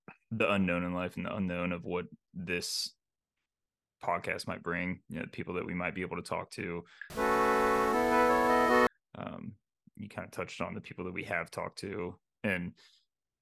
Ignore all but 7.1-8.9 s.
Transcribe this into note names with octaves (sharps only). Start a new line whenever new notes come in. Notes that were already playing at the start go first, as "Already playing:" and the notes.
A3 C#4 F#4 A4 B4
B3 E4 A4
B4
C#5
D#5
B3 F#4 A4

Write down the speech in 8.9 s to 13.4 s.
Um, you kind of touched on the people that we have talked to. And